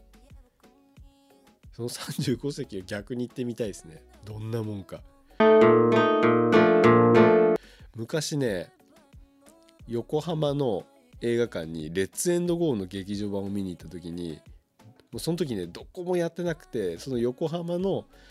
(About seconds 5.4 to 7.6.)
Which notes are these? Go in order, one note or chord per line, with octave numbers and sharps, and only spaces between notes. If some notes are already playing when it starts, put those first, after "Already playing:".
Already playing: A3 D#4
A#2
A3 D#4
A#2
F3 A3 D4
A#2
F3 A3 D4